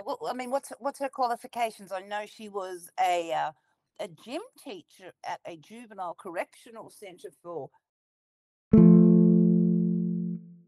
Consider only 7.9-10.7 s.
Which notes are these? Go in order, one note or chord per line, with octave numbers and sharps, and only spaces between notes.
F3 A3